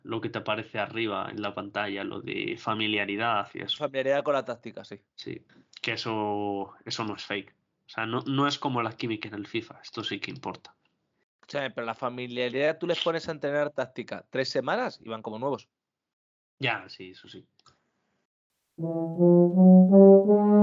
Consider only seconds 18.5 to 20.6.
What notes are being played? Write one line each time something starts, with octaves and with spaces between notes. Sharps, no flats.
E3
F3
F#3
G3
G#3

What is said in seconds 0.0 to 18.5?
lo que te aparece arriba en la pantalla, lo de familiaridad y eso. Familiaridad con la táctica, sí. Sí, que eso, eso no es fake. O sea, no, no es como la química en el FIFA, esto sí que importa. Escúchame, pero la familiaridad tú les pones a entrenar táctica tres semanas y van como nuevos. Ya, sí, eso sí.